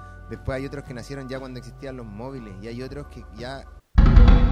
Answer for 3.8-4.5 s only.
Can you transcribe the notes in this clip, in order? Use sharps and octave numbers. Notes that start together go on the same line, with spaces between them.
C#4
C4
B3
C4